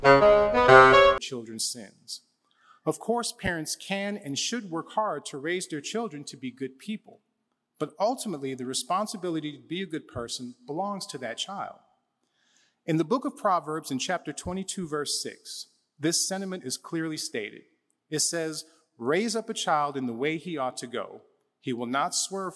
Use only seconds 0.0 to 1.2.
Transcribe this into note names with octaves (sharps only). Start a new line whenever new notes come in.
C#3
G#3
B3
C3
C#5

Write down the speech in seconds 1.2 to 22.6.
children's sins. Of course, parents can and should work hard to raise their children to be good people. But ultimately, the responsibility to be a good person belongs to that child. In the book of Proverbs, in chapter 22, verse 6, this sentiment is clearly stated. It says, Raise up a child in the way he ought to go. He will not swerve